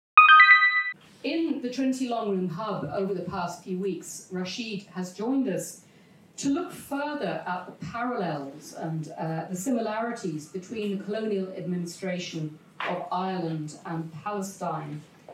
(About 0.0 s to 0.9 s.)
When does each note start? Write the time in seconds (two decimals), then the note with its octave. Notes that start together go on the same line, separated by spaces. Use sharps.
0.17 D#6
0.29 G6
0.40 B6
0.51 B6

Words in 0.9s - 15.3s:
in the Trinity Long Room Hub over the past few weeks, Rashid has joined us to look further at the parallels and uh, the similarities between the colonial administration of Ireland and Palestine.